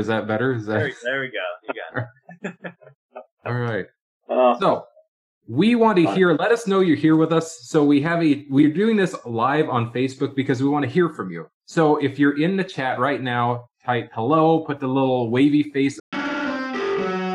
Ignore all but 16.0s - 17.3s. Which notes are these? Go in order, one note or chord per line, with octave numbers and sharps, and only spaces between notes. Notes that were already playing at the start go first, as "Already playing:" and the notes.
C#4 D4
C4
G4 A4
F#3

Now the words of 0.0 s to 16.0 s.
Is that better? Is There, that there we go. You got it. all right? Uh, So we want to hear. Let us know you're here with us. So we have a. We're doing this live on Facebook because we want to hear from you. So if you're in the chat right now, type hello, put the little wavy face